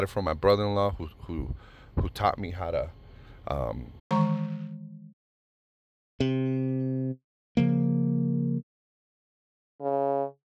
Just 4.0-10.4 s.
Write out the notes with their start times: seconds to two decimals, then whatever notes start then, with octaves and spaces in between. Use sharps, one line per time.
4.11 D#3 E3 G#3 A#5 C#6
6.20 C3
7.57 C#3 F3 A#3
9.81 C#3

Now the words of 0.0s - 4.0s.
it from my brother-in-law who who who taught me how to um,